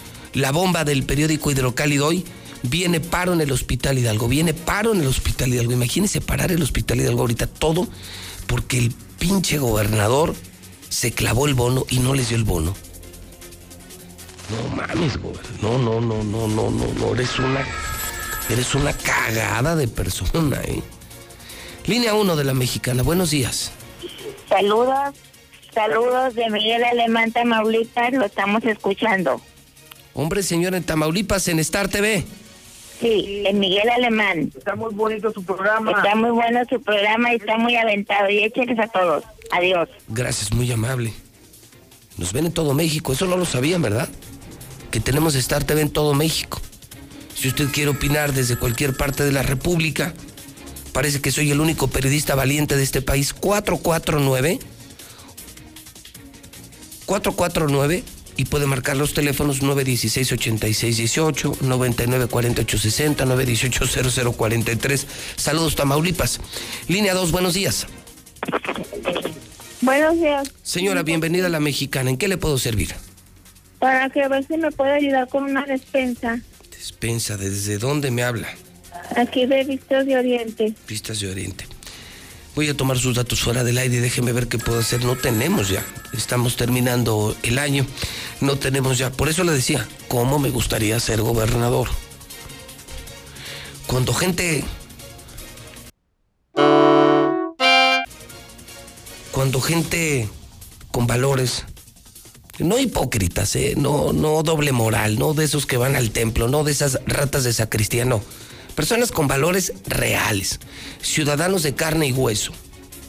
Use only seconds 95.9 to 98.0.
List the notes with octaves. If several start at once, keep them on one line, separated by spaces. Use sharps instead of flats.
D3 E4 F#4
C4 F5 G5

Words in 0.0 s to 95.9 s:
la bomba del periódico Hidrocálido hoy, viene paro en el Hospital Hidalgo, viene paro en el Hospital Hidalgo. Imagínense parar el Hospital Hidalgo ahorita todo porque el pinche gobernador se clavó el bono y no les dio el bono. No mames, gobernador. No, no, no, no, no, no, no. Eres una. Eres una cagada de persona, eh. Línea 1 de la mexicana, buenos días. Saludos, saludos de Miguel Alemán Tamaulipas, lo estamos escuchando. Hombre, señor, en Tamaulipas, en Star TV. Sí, en Miguel Alemán. Está muy bonito su programa. Está muy bueno su programa y está muy aventado. Y écheles a todos. Adiós. Gracias, muy amable. Nos ven en todo México, eso no lo sabían, ¿verdad? Que tenemos Star TV en todo México. Si usted quiere opinar desde cualquier parte de la República, parece que soy el único periodista valiente de este país. 449 449 y puede marcar los teléfonos 916 8618 99 48 60 918 0043. Saludos Tamaulipas. Línea 2, buenos días. Buenos días. Señora, bienvenida a la Mexicana. ¿En qué le puedo servir? Para que a ver si me puede ayudar con una despensa. Despensa, ¿desde dónde me habla? Aquí de Vistas de Oriente. Vistas de Oriente. Voy a tomar sus datos fuera del aire y déjeme ver qué puedo hacer. No tenemos ya. Estamos terminando el año. No tenemos ya. Por eso le decía, ¿cómo me gustaría ser gobernador? Cuando gente.